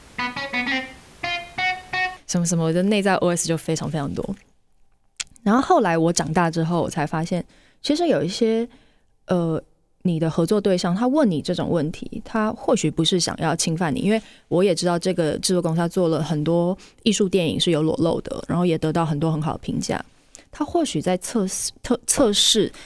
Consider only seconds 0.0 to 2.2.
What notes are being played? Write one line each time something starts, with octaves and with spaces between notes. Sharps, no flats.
B3
C#4
B3
C#4
C4
F4
F#4
F#4